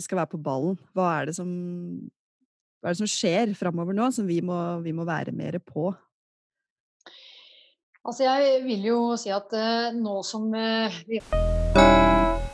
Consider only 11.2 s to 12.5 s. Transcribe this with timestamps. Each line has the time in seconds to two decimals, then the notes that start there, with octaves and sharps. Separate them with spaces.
11.33 E1 D#5
11.76 G3 C#4 D#4 E4 C#5 G#5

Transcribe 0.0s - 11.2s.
skal være på ballen? Hva er det som, er det som skjer framover nå, som vi må, vi må være mer på? Altså jeg vil jo si at uh, nå som uh, vi